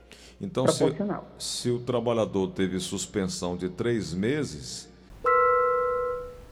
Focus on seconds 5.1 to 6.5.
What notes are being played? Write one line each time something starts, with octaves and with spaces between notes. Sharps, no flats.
A#4 B4 C6 E6 F6 B6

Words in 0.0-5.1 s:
Então, se, se, o trabalhador teve suspensão de três meses,